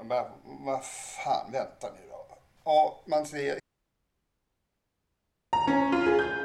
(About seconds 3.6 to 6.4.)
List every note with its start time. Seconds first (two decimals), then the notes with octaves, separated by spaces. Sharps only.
5.53 A#5
5.67 C#4
5.92 F4
6.06 G#4
6.19 G6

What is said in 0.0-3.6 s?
bara, vad fan, vänta nu då. och man ser,